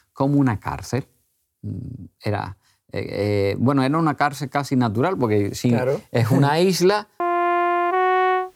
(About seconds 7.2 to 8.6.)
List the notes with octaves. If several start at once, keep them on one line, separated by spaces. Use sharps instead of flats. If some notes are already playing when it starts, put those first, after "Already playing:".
Already playing: F4
F#4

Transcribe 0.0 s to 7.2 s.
como una cárcel. Mm, era, eh, eh, bueno, era una cárcel casi natural, porque si es una isla,